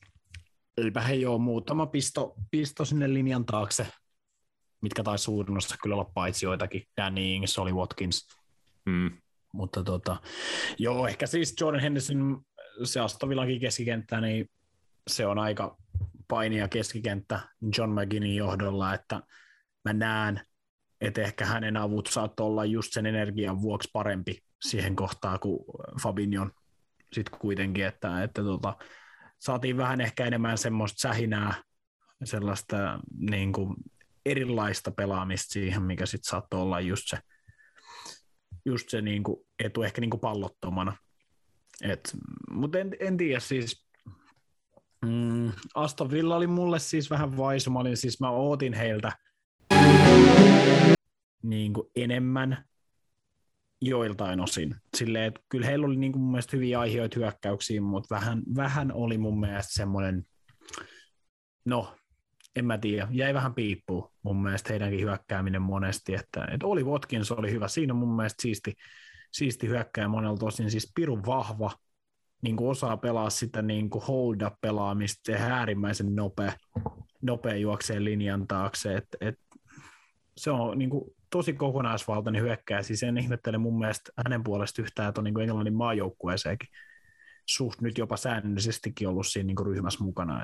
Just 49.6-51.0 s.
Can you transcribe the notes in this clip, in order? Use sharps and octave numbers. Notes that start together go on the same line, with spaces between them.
F#2 D3 G3 G#5
E2 C#3 F#3 B3
C#3 E3 G3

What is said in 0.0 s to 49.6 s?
eipä he ole muutama pisto, pisto sinne linjan taakse mitkä taisi suurin osa kyllä olla paitsi joitakin, Danny Ings, oli Watkins. Mm. Mutta tota, joo, ehkä siis Jordan Henderson, se Astovillakin keskikenttä, niin se on aika painia keskikenttä John McGinnin johdolla, että mä näen, että ehkä hänen avut saattoi olla just sen energian vuoksi parempi siihen kohtaan kuin Fabinjon sitten kuitenkin, että, että tota, saatiin vähän ehkä enemmän semmoista sähinää, sellaista niin kuin erilaista pelaamista siihen, mikä sitten saattoi olla just se, just se niin kuin etu ehkä niin kuin pallottomana. Mutta en, en tiedä siis, mm, Aston Villa oli mulle siis vähän vaisu, mä, olin, siis mä ootin heiltä